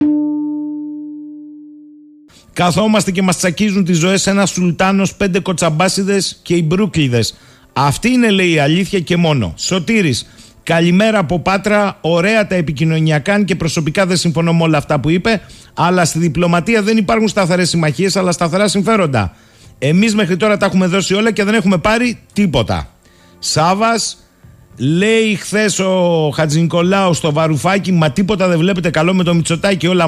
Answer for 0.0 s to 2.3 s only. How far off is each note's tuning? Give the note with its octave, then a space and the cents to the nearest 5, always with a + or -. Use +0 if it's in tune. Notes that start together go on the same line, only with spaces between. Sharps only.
D4 +25